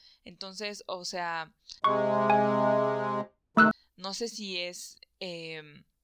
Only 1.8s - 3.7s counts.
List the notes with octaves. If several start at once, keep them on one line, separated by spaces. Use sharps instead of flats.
C3 G#3 C#6
G#5
C3 D#3 A3 E6 F#6